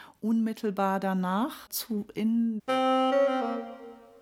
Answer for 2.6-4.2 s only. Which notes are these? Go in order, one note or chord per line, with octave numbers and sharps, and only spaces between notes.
C4
C#4
C4
A#3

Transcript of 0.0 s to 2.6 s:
unmittelbar danach zu in